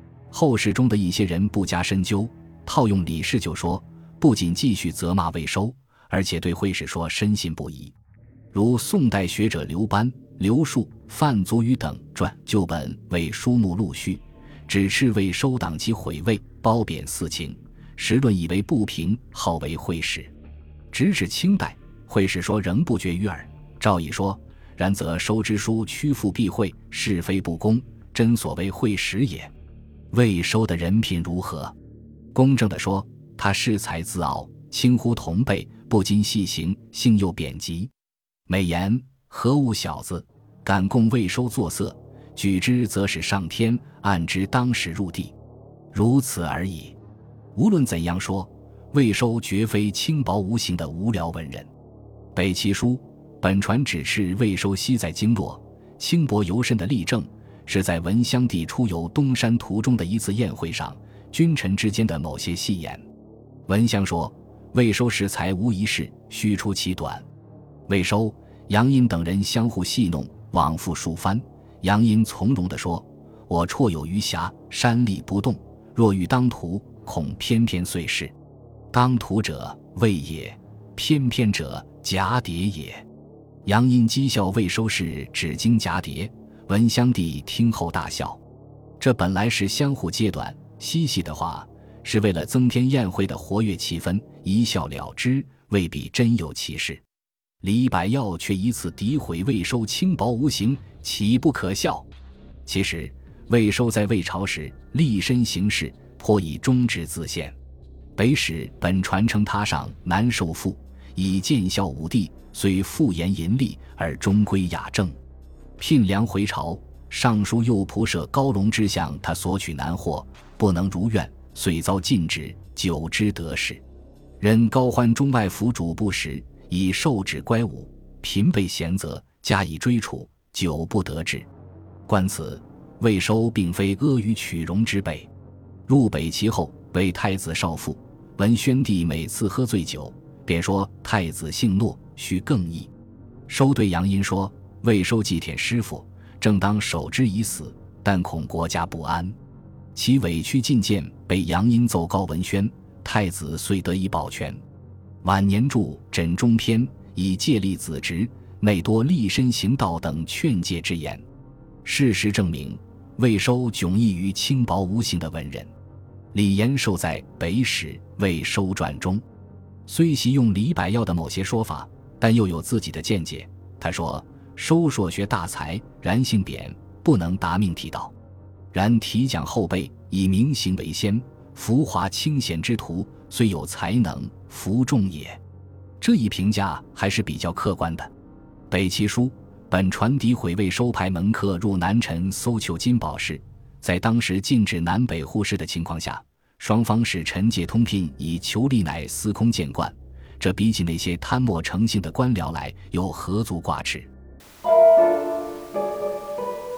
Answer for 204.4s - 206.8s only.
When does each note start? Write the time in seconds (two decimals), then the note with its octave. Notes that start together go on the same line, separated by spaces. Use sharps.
204.64 A#4 E5 F5 B5
204.97 D4 F4 A4
205.74 G#4 D5
206.02 D5
206.38 B4